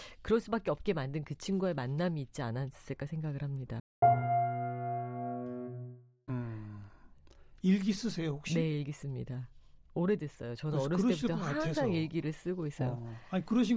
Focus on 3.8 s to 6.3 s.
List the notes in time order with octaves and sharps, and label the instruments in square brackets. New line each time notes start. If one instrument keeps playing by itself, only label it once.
[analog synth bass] B2 [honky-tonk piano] F5